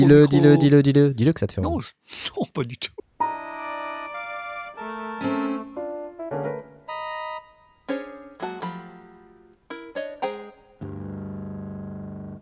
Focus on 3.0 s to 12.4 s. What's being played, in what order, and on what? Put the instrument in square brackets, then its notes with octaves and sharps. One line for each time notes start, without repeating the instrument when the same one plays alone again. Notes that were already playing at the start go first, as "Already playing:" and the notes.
[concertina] D4 E4 D#5 [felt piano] A#5
[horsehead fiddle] D5
[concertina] F5 D6
[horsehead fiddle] A3 [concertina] A#4 A5
[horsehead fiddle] A3 [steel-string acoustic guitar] C4 C#4
[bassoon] D4 [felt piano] F4
[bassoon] E4
[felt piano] D3 A#3 G#4 [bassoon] C#4
[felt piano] A3 A#4 B4
[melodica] D#5 A#5 B5
[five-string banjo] C#4 D4 G#4 C5 C#5
F#3 G#3 A#3 F#4 A5
F3 F#3 A3 G4 B5
E4 A#4
D4 C#5 D#5
G#3 G#4 C5 G5 A#5
[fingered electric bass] D2 G2 G3